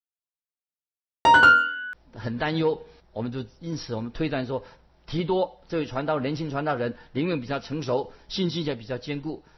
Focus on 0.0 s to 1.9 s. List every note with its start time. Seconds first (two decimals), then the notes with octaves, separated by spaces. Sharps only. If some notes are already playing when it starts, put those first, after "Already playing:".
1.25 A#5
1.34 F#6
1.43 F6